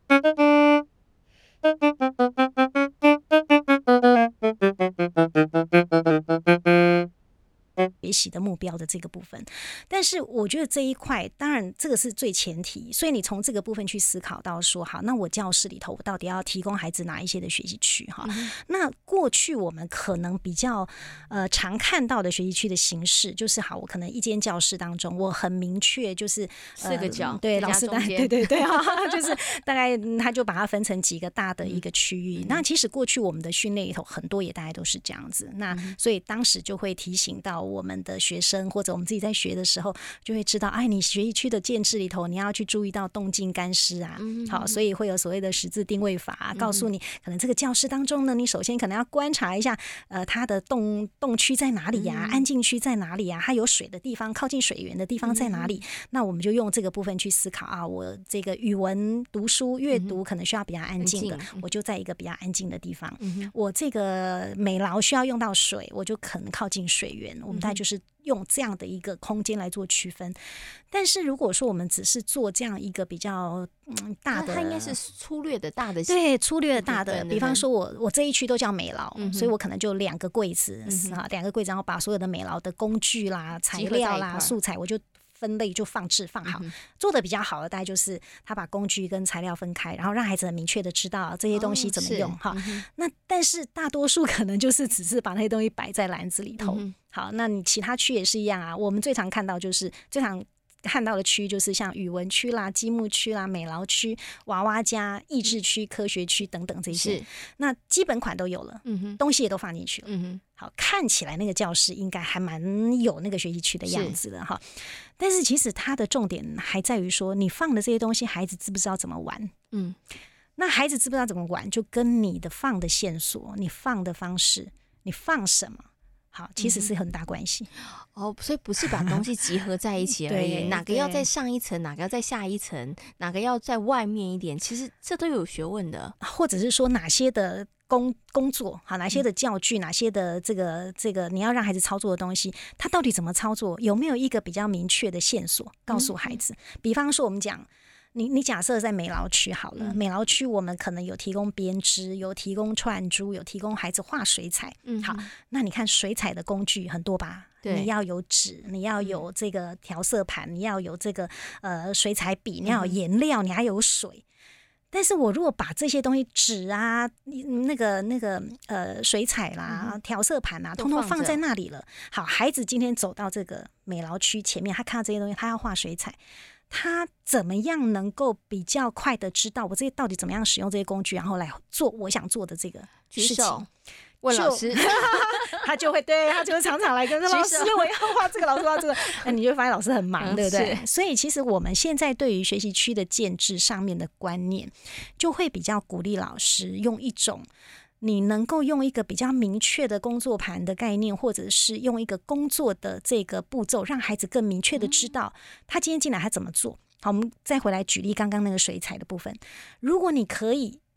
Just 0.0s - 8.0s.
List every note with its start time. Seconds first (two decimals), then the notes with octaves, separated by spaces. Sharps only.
0.11 C#4
0.24 D#4
0.39 D4
1.64 D#4
1.83 D4
2.01 C4
2.20 B3
2.38 C4
2.58 C4
2.75 C#4
3.04 D4
3.32 D#4
3.50 D4
3.69 C#4
3.88 B3
4.03 B3
4.16 A#3
4.43 A3
4.62 G3
4.80 F#3
4.99 F3
5.17 E3
5.36 D#3
5.55 E3
5.73 F3
5.92 E3
6.06 E3
6.11 D#3
6.29 E3
6.48 F3
6.66 F3
7.78 F#3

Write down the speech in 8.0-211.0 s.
学习的目标的这个部分。但是我觉得这一块，当然这个是最前提，所以你从这个部分去思考到说，好，那我教室里头我到底要提供孩子哪一些的学习区？哈、嗯，那过去我们可能比较呃常看到的学习区的形式，就是好，我可能一间教室当中，我很明确就是四个角，呃、对，老师对对对对，就是大概他就把它分成几个大的一个区域。嗯、那其实过去我们的训练里头很多也大概都是这样子。那所以当时就会提醒到我们的学生，或者我们自己在学的时候，就会知道，哎，你学习区的建制里头，你要去注意到动静干湿啊。好，所以会有所谓的十字定位法，告诉你可能这个教室当中呢，你首先可能要观察一下，呃，它的动动区在哪里呀？安静区在哪里呀？它有水的地方，靠近水源的地方在哪里？那我们就用这个部分去思考啊，我这个语文读书阅读可能需要比较安静的，我就在一个比较安静的地方。我这个美劳需要用到水，我就可能靠近水源。我们大概就是用这样的一个空间来做区分。但是如果说我们只是做这样一个比较嗯大的，它应该是粗略的大的，对，粗略的大的。比方说我我这一区都叫美劳，嗯、所以我可能就两个柜子啊，两、嗯、个柜子，然后把所有的美劳的工具啦、材料啦、素材，我就。分类就放置放好，嗯、做的比较好的大概就是他把工具跟材料分开，然后让孩子很明确的知道这些东西怎么用哈。哦嗯、那但是大多数可能就是只是把那些东西摆在篮子里头。嗯、好，那你其他区也是一样啊。我们最常看到就是最常。看到的区就是像语文区啦、积木区啦、美劳区、娃娃家、益智区、科学区等等这些，那基本款都有了，嗯哼，东西也都放进去了，嗯哼，好，看起来那个教室应该还蛮有那个学习区的样子的哈。但是其实它的重点还在于说，你放的这些东西，孩子知不知道怎么玩？嗯，那孩子知不知道怎么玩，就跟你的放的线索、你放的方式、你放什么。好，其实是很大关系、嗯、哦，所以不是把东西集合在一起而已， 哪个要在上一层，哪个要在下一层，哪个要在外面一点，其实这都有学问的，或者是说哪些的工工作，好，哪些的教具，嗯、哪些的这个这个你要让孩子操作的东西，他到底怎么操作，有没有一个比较明确的线索告诉孩子？嗯、比方说，我们讲。你你假设在美劳区好了，嗯、美劳区我们可能有提供编织，有提供串珠，有提供孩子画水彩。嗯，好，那你看水彩的工具很多吧？对，你要有纸，你要有这个调色盘，你要有这个呃水彩笔，你要有颜料，你还有水。但是我如果把这些东西纸啊，那个那个呃水彩啦、调色盘啊，通通放在那里了，好，孩子今天走到这个美劳区前面，他看到这些东西，他要画水彩。他怎么样能够比较快的知道我这些到底怎么样使用这些工具，然后来做我想做的这个事情？问老师，他就会对他就会常常来跟说老师，我要画这个，老师画这个，那你就发现老师很忙，对不对？所以其实我们现在对于学习区的建制上面的观念，就会比较鼓励老师用一种。你能够用一个比较明确的工作盘的概念，或者是用一个工作的这个步骤，让孩子更明确的知道他今天进来他怎么做。好，我们再回来举例刚刚那个水彩的部分。如果你可以